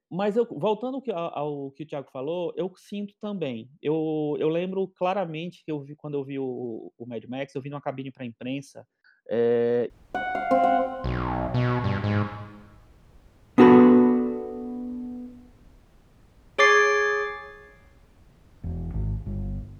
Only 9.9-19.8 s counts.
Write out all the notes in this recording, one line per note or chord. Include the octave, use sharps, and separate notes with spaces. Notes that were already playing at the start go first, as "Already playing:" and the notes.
F#5
F5
C4
F#5
B1
B2
G2
G#2
B3 D4 F#4 A4 B4
G#4 C#5 D6 A6 C7
E1
G#1
G1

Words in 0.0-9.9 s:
mas eu, voltando ao, ao, que o Thiago falou, eu sinto também. Eu, eu lembro claramente que eu vi quando eu vi o, o Mad Max, eu vi numa cabine para imprensa é,